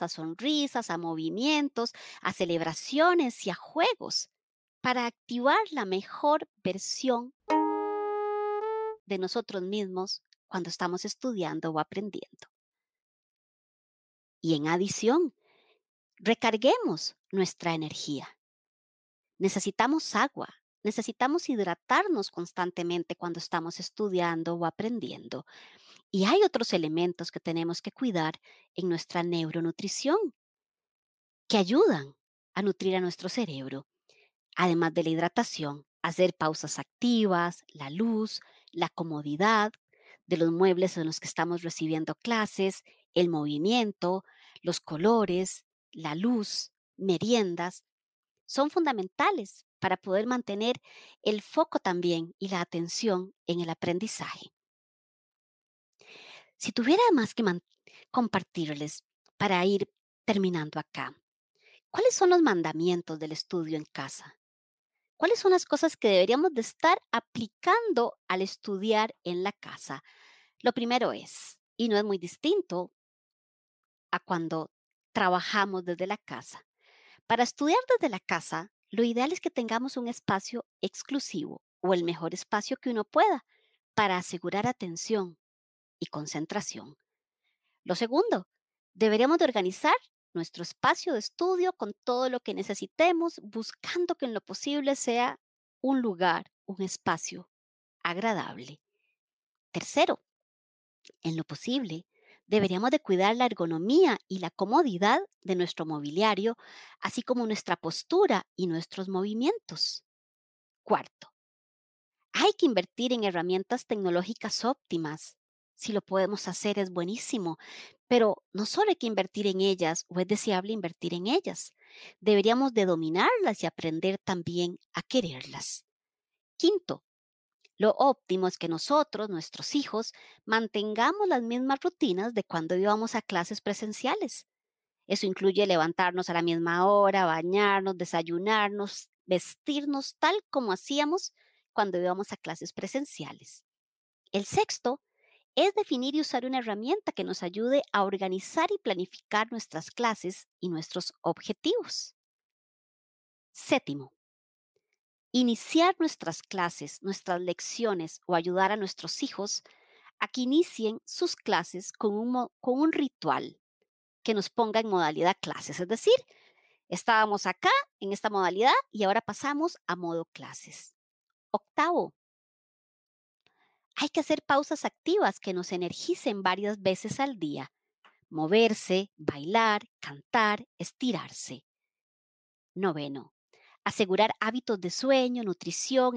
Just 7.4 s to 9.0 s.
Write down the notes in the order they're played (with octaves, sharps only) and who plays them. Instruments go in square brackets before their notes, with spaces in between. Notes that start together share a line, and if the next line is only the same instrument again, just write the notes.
[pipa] D#4 [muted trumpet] G#4
[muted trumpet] A4